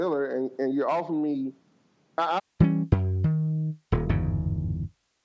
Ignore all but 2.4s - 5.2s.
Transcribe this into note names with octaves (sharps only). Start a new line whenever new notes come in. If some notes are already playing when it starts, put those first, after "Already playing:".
E3 G3 A3 C#4
F#2
D#3
D#1 A#2
G1 E2 G#2 C#3